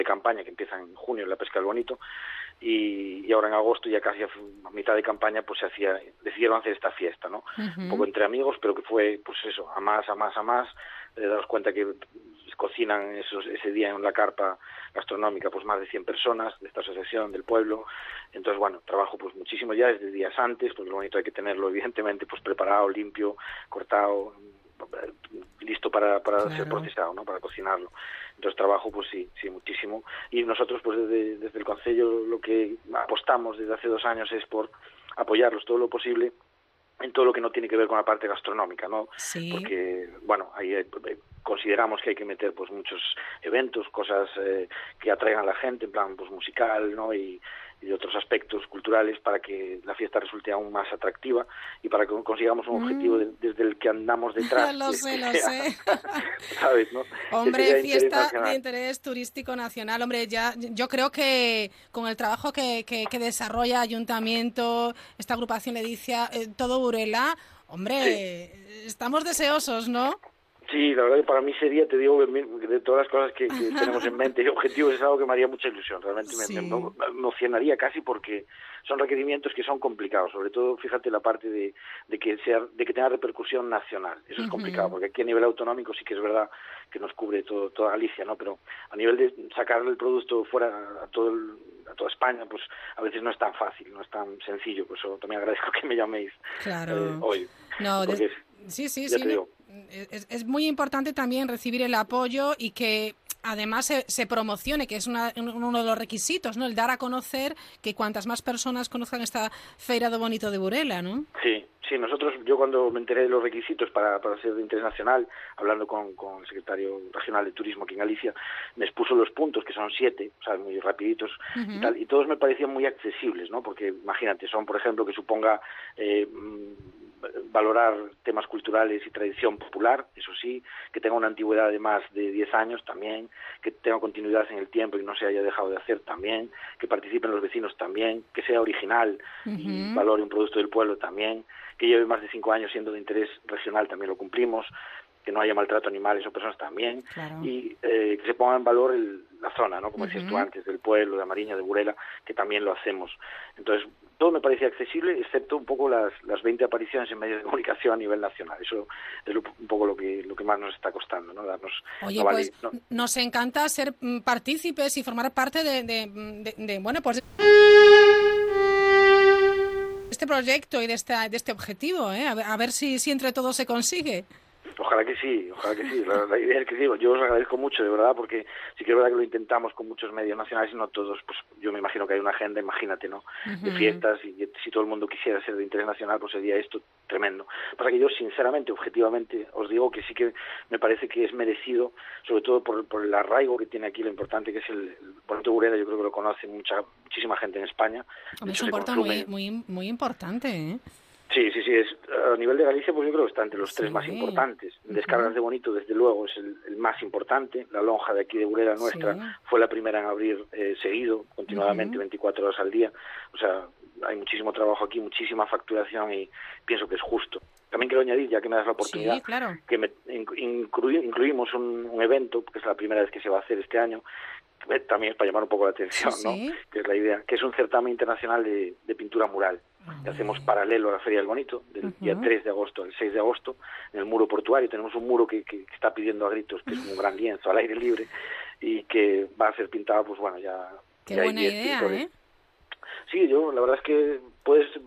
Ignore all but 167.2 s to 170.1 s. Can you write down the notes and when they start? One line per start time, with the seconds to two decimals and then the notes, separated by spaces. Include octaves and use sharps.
167.40 G#4
168.51 G4